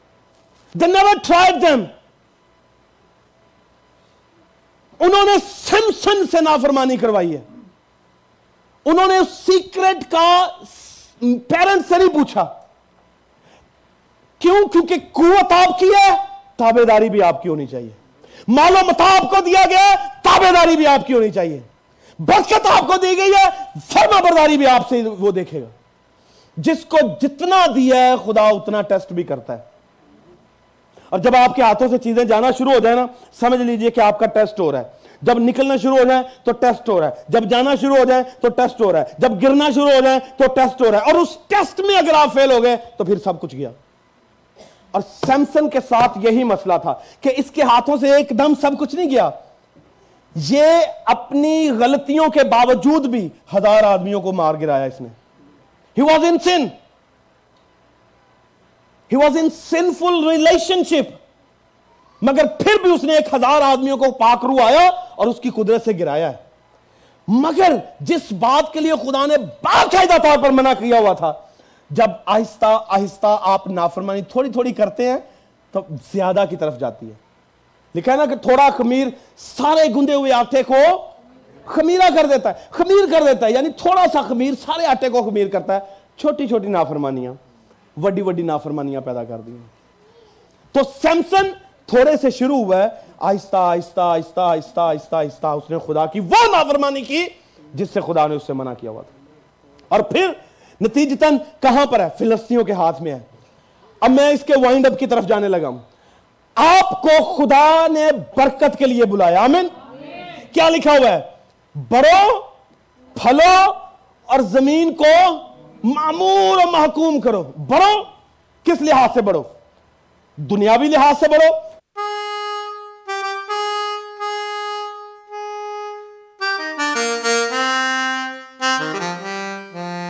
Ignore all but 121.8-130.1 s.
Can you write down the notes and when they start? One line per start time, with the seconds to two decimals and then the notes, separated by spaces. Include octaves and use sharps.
121.97 G#4
123.08 G4
123.22 G4
123.49 G#4
124.19 G#4
125.30 G#4
126.41 G4
126.59 D#4
126.78 D4
126.95 A#3
127.23 A#3
127.51 C4
128.62 C4
128.80 D#3
128.93 G3
128.99 F3
129.18 G3
129.73 F3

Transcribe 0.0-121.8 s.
دے نیور ٹرائڈ دیم انہوں نے سیمسن سے نافرمانی کروائی ہے۔ انہوں نے سیکرٹ کا پیرنٹ سے نہیں پوچھا۔ کیوں؟ کیونکہ قوت آپ کی ہے تابے داری بھی آپ کی ہونی چاہیے۔ مالو متاب کو دیا گیا تابے داری بھی آپ کی ہونی چاہیے۔ برکت آپ کو دی گئی ہے، فرما برداری بھی آپ سے وہ دیکھے گا۔ جس کو جتنا دیا ہے، خدا اتنا ٹیسٹ بھی کرتا ہے۔ اور جب آپ کے ہاتھوں سے چیزیں جانا شروع ہو جائے نا، سمجھ لیجیے کہ آپ کا ٹیسٹ ہو رہا ہے۔ جب نکلنا شروع ہو جائے تو ٹیسٹ ہو رہا ہے۔ جب جانا شروع ہو جائے تو ٹیسٹ ہو رہا ہے۔ جب گرنا شروع ہو جائے تو ٹیسٹ ہو رہا ہے۔ اور اس ٹیسٹ میں اگر آپ فیل ہو گئے تو پھر سب کچھ گیا۔ اور سیمسن کے ساتھ یہی مسئلہ تھا کہ اس کے ہاتھوں سے ایک دم سب کچھ نہیں گیا۔ یہ اپنی غلطیوں کے باوجود بھی ہزار آدمیوں کو مار گرایا اس نے۔ He was in sin he was in sinful relationship مگر پھر بھی اس نے ایک ہزار آدمیوں کو پاکرو آیا اور اس کی قدرت سے گرایا ہے۔ مگر جس بات کے لیے خدا نے باقاعدہ طور پر منع کیا ہوا تھا، جب آہستہ آہستہ آپ نافرمانی تھوڑی تھوڑی کرتے ہیں تو زیادہ کی طرف جاتی ہے۔ لکھا ہے نا کہ تھوڑا خمیر سارے گندے ہوئے آٹے کو خمیرہ کر دیتا ہے، خمیر کر دیتا ہے یعنی تھوڑا سا خمیر سارے آٹے کو خمیر کرتا ہے، چھوٹی چھوٹی نافرمانیاں۔ وڈی وڈی نافرمانیاں پیدا کر دی تو سیمسن تھوڑے سے شروع ہوا ہے آہستہ آہستہ آہستہ آہستہ آہستہ آہستہ اس نے خدا کی وہ نافرمانی کی جس سے خدا نے اس سے منع کیا ہوا تھا۔ اور پھر نتیجتاً کہاں پر ہے؟ فلسطینوں کے ہاتھ میں ہے۔ اب میں اس کے وائنڈ اپ کی طرف جانے لگا ہوں۔ آپ کو خدا نے برکت کے لیے بلایا۔ آمین۔ کیا لکھا ہوا ہے؟ بڑو پھلو اور زمین کو معمور و محکوم کرو۔ بڑو کس لحاظ سے بڑھو؟ دنیاوی لحاظ سے بڑھو،